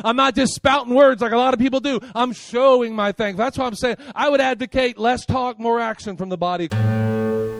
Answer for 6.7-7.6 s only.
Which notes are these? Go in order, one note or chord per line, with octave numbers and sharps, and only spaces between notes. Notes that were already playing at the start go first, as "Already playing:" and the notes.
A2